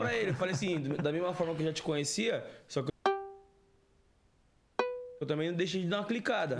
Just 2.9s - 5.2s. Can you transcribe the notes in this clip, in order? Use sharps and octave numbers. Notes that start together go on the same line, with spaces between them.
G4
B4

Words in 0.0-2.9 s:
pra ele, eu falei assim, da mesma forma que eu já te conhecia, só que